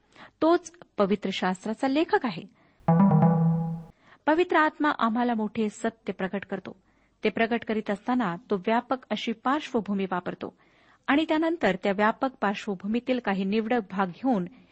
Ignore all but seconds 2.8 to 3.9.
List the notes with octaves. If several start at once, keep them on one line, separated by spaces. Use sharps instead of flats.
E3
G3
D#3
E3